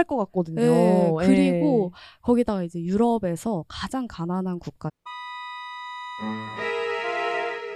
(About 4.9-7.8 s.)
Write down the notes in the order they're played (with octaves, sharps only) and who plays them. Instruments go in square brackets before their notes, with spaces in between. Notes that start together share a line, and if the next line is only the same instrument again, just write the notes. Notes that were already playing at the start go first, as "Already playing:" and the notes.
[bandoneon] B5 D#6
[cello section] A2
G#4 A#4 E5
[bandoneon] F4 F5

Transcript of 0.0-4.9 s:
것 같거든요. 네, 그리고 예. 거기다가 이제 유럽에서 가장 가난한 국가